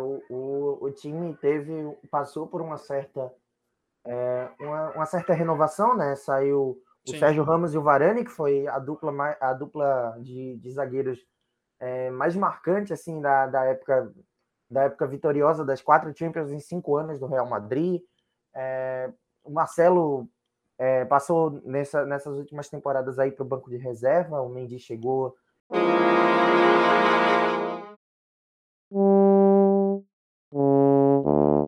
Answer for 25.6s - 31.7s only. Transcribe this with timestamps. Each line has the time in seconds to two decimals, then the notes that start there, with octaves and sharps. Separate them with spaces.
25.73 E3 F3 G#3 A#3 C#4 E4 F4
28.94 G3
30.54 C#3
31.25 D2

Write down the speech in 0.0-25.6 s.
O, o, o time teve. passou por uma certa. É, uma, uma, certa renovação, né? Saiu o Sim. Sérgio Ramos e o Varane, que foi a dupla, a dupla de, de zagueiros é, mais marcante assim da, da época da época vitoriosa das quatro Champions em cinco anos do Real Madrid. É, o Marcelo é, passou nessa, nessas últimas temporadas aí para o banco de reserva, o Mendy chegou